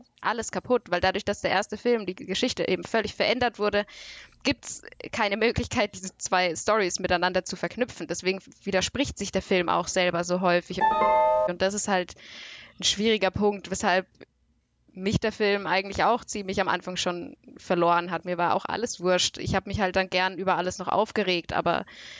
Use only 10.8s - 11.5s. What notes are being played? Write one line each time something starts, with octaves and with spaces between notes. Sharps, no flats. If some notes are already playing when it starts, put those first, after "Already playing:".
A5
D#5
C5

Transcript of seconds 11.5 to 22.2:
Und das ist halt ein schwieriger Punkt, weshalb mich der Film eigentlich auch ziemlich am Anfang schon verloren hat. Mir war auch alles wurscht. Ich habe mich halt dann gern über alles noch aufgeregt, aber